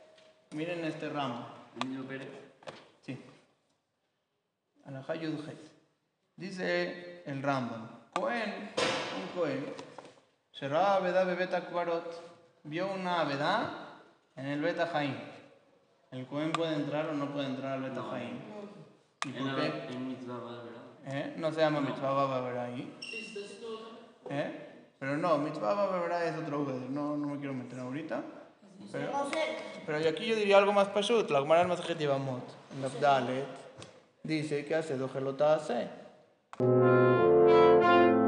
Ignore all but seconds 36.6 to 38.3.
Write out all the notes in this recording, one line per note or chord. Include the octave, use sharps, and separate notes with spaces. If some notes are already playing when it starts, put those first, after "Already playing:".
Already playing: B2 G#3 C4
F4
F2 D3 F3 A3
E4
A2 F3 A3 C4 F4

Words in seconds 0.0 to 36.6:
Miren este Rambam. ¿El niño Pérez? Sí. Alajá Yud Het. Dice el Rambam, Cohen, un Cohen, será verdad bebet akbarot, vio una avedad en el Beta Jaim. ¿El Cohen puede entrar o no puede entrar al Beta Jaim? ¿Y por qué? ¿Eh? No se llama mitzvah baba verá ahí. ¿Eh? Pero no, mitzvah baba verá es otro Uber. No, no me quiero meter ahorita. Pero, pero yo aquí yo diría algo más pashut. La Gemara Masajet Yevamot, en la Dalet, dice que hace dojelota hace.